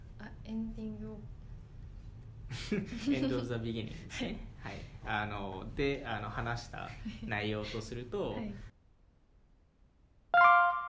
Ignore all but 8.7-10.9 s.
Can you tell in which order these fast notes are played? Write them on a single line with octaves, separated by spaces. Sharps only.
F5 F6 C6 D6